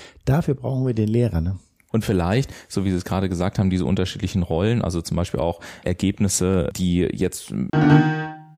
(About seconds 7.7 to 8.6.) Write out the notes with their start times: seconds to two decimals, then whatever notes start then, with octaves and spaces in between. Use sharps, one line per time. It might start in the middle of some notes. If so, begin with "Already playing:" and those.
7.73 D#3
7.81 D3
7.90 D#3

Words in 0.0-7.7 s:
Dafür brauchen wir den Lehrer. Ne? Und vielleicht, so wie Sie es gerade gesagt haben, diese unterschiedlichen Rollen, also zum Beispiel auch Ergebnisse, die jetzt